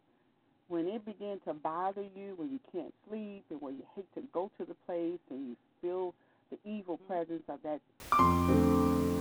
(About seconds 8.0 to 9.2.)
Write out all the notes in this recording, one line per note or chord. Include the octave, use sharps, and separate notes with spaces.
D6
F2 C6
D3 A3 C4